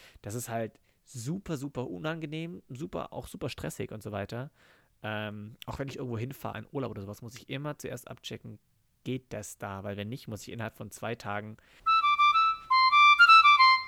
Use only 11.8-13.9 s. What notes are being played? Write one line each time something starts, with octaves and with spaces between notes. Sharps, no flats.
E6
D6
D6
E6
C6
D6
F6
E6
D6
C6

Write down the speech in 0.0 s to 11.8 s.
Das ist halt super, super unangenehm, super, auch super stressig und so weiter. Ähm, auch wenn ich irgendwo hinfahre, in Urlaub oder sowas, muss ich immer zuerst abchecken, geht das da? Weil wenn nicht, muss ich innerhalb von zwei Tagen